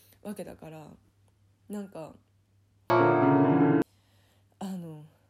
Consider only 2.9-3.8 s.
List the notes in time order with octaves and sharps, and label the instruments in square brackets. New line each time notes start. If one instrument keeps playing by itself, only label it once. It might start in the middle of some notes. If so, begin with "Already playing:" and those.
Already playing: [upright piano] A#2 [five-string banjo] F3 A#3 E4 A#4 C#5
[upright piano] D3
C#3
D3
E3
D3